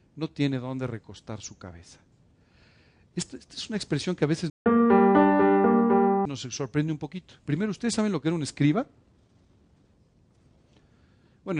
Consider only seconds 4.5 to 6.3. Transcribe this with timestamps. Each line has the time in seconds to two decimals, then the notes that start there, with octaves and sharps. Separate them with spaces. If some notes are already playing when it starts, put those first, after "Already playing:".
4.66 A#3
4.90 G3
5.15 D4
5.39 G3
5.64 A#3
5.90 G3